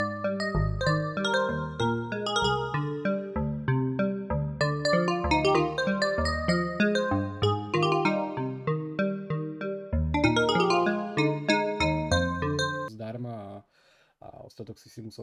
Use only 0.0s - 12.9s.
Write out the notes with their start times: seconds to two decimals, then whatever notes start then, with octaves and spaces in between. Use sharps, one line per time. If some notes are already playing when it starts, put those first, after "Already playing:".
Already playing: G#2 D5
0.24 G3
0.40 D#5
0.55 G#1
0.81 C5
0.87 D#3 D5
1.17 G3
1.25 A#4
1.34 C5
1.49 D#2
1.80 A#2 A#4
2.12 G#3
2.26 G#4
2.36 A#4
2.42 C2 G#4
2.74 D3
3.05 G3
3.36 D2
3.68 C3
3.99 G3
4.30 D2
4.61 D3 D5
4.85 D5
4.93 F3
5.08 F4
5.24 D2
5.31 D#4
5.45 G4
5.55 D#3 F4
5.78 C5
5.87 G3
6.02 D5
6.18 D#2
6.25 D#5
6.48 F3 D#5
6.80 G#3
6.95 C5
7.11 G2
7.42 G#2 G#4
7.74 D#3 F4
7.83 G4
7.92 F4
8.05 G3 D#4
8.37 C3
8.67 D#3
8.99 G3
9.30 D#3
9.61 G3
9.93 D#2
10.14 D4
10.24 A#2 D#4
10.36 A#4
10.49 G#4
10.55 F3 G4
10.70 F4
10.86 G#3
11.17 D3 D#4
11.49 G#3 D#4
11.80 D#2 D#4
12.11 F2 C5
12.42 D3
12.59 C5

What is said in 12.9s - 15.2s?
zdarma a, a ostatok si si musel